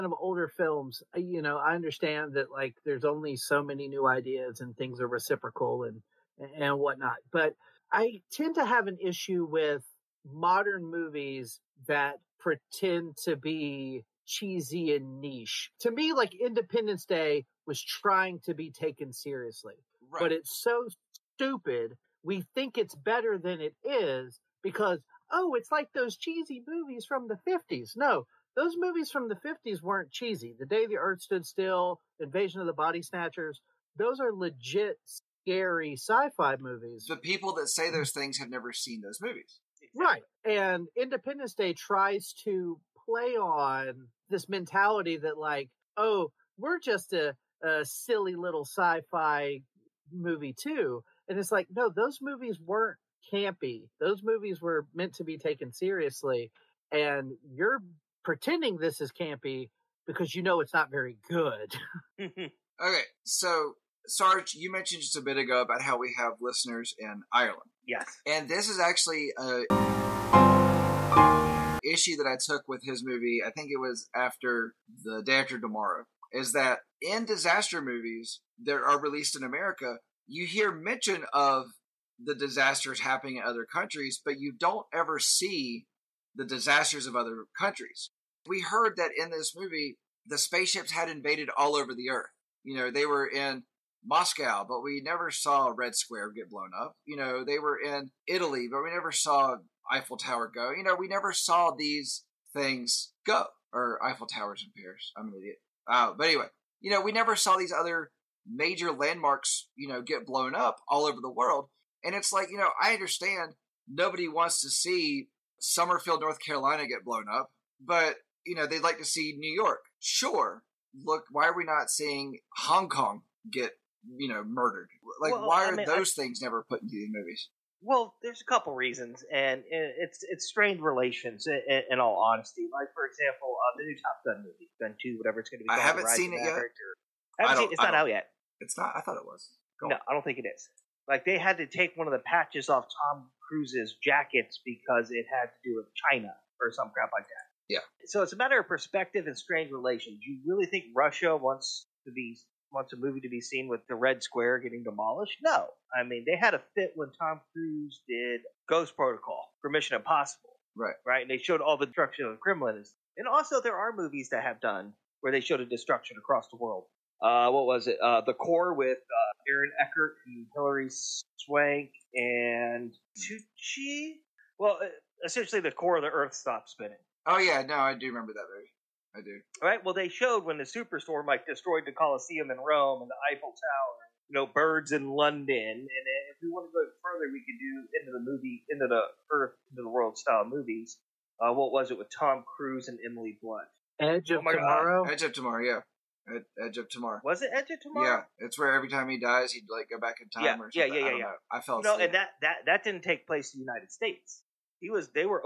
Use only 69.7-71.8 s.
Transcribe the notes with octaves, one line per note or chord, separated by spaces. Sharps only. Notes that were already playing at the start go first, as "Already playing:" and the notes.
Already playing: A#1 G#2 G3 C4 A#5 D6
G1 G2 F3 C4 G#5 C6
D6
D#2 D#3 A#3 G#5 C6